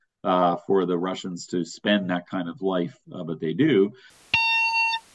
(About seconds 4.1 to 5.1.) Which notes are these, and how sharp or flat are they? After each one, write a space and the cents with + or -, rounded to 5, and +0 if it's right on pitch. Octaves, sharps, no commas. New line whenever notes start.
A#5 -40